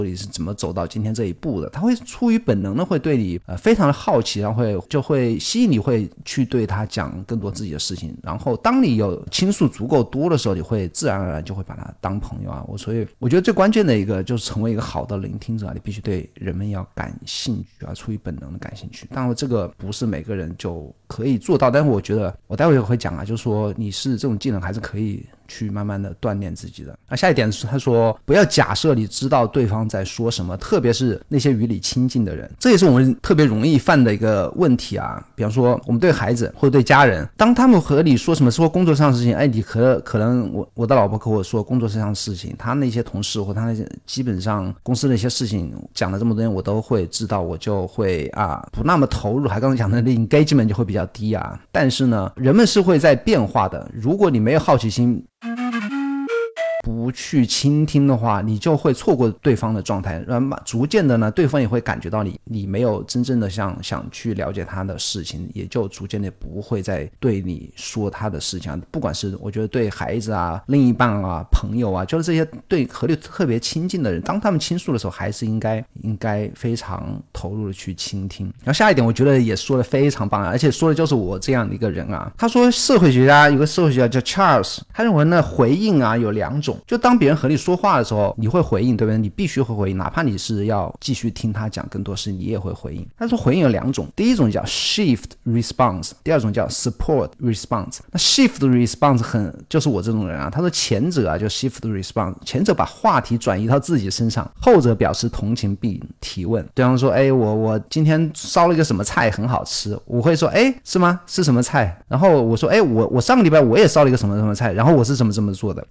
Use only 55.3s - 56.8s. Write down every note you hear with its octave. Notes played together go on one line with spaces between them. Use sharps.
A#3
B3
A#3
G#3
C#4
A#4
E5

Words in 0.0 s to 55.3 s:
你是怎么走到今天这一步的？他会出于本能的会对你呃非常的好奇，然后会就会吸引你，会去对他讲更多自己的事情。然后当你有倾诉足够多的时候，你会自然而然就会把他当朋友啊。我所以我觉得最关键的一个就是成为一个好的聆听者，你必须对人们要感兴趣啊，出于本能的感兴趣。当然这个不。不是每个人就可以做到，但是我觉得我待会会讲啊，就是说你是这种技能还是可以。去慢慢的锻炼自己的。那下一点是，他说不要假设你知道对方在说什么，特别是那些与你亲近的人，这也是我们特别容易犯的一个问题啊。比方说，我们对孩子或者对家人，当他们和你说什么说工作上的事情，哎，你可可能我我的老婆和我说工作上的事情，他那些同事或他那些基本上公司的一些事情讲了这么多年，我都会知道，我就会啊不那么投入，还刚才讲的那 engagement 就会比较低啊。但是呢，人们是会在变化的，如果你没有好奇心。